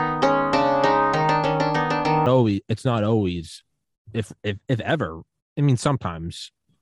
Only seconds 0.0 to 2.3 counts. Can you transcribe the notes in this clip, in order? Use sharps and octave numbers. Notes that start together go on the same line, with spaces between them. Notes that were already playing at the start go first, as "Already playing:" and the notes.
Already playing: D#3 B3 D#4
G#3 C#4
C#3 D4
G#3 D#4
D#3 D#4
D4
D#3 C#4
D4
B3 D#4
D4
D#3 D4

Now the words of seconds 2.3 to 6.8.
always it's not always if if if ever. I mean, sometimes